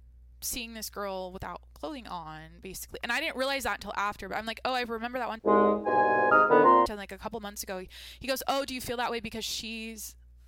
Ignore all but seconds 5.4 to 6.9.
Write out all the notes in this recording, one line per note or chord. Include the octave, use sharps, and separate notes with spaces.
C2 G#2 G#3
C2 G#2 B2 C5 G#5
G#2 C3 D#4 D#6 F6
F2 A#2 D3 D#3 B3
A#2 C4 A#5 C6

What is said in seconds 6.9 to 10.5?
time, like a couple months ago. He goes, oh, do you feel that way because she's